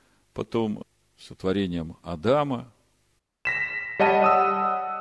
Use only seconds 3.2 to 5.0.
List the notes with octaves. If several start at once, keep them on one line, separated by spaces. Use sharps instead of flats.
A#6 B6 E7
G3 C#5 D#5 F#5 A5 D#7
F#5 D#6 E6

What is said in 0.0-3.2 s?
потом сотворением Адама,